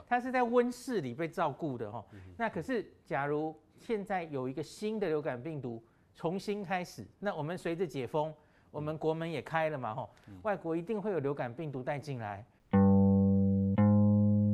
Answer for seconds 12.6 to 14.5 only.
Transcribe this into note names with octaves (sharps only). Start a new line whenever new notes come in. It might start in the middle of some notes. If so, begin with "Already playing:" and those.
G2
G#2